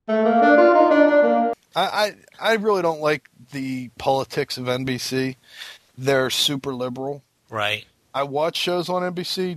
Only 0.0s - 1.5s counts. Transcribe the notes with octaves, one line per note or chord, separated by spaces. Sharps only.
A3
A#3
D4
F4
D#4
D4
D4
A#3